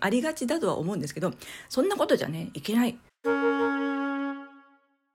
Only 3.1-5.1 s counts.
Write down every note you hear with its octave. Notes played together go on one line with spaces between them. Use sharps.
C#4 A#4
A#4
A#4